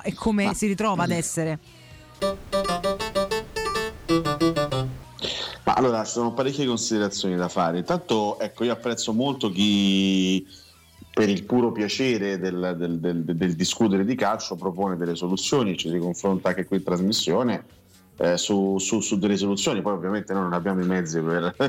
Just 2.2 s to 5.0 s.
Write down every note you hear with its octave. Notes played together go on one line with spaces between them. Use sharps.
G3 G4
G3 G4
G4
F3 F4
G3 G4
A3 A4
G3 G4
A3 A4
A4
G4
A3 A4
E3 E4
D3 D4
E3 E4
D3 D4
C3 C4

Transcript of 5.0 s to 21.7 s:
Ma allora ci sono parecchie considerazioni da fare. Intanto, ecco, io apprezzo molto chi per il puro piacere del, del- del- del discutere di calcio propone delle soluzioni, ci si confronta anche qui in trasmissione. eh, su, su- su delle soluzioni, poi ovviamente noi non abbiamo i mezzi per